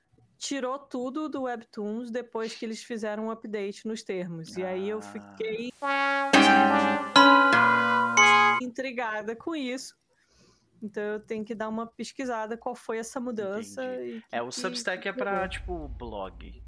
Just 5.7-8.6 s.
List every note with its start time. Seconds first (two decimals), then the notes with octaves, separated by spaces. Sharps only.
5.83 C#4
6.33 G#2 G3 C#4 G5
6.70 D4
7.16 C#4 B4 B5 C6 F6
7.52 A#2
8.17 G#4 C6 C#7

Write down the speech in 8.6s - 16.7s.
intrigada com isso. Então eu tenho que dar uma pesquisada qual foi essa mudança. é, o Substack é pra, tipo, blog.